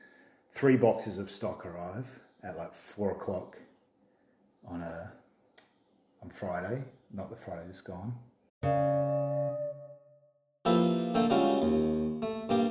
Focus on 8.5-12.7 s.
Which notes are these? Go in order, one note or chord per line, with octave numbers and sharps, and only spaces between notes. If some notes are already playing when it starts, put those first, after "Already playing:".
C#3 D5
F3 A#3 E4 G4 A4 B4
D3 A3 A#3 A4 G5
C#3 G3 G#3 F4 F#4
D#2
A3
G2 A#3 G4 D6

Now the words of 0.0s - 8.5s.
three boxes of stock arrive at like four o'clock on a on friday not the friday just gone